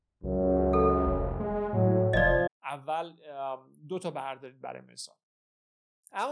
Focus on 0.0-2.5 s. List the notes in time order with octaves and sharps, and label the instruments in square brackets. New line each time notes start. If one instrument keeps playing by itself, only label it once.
[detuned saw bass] C#2 [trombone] F#2
[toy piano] A4
[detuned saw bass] F1
G#3
[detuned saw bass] A2 [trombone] F#3
[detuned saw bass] F1 [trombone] F3 [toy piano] D5 D#5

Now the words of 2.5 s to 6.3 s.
اول دو تا بردارید برای مثال. اما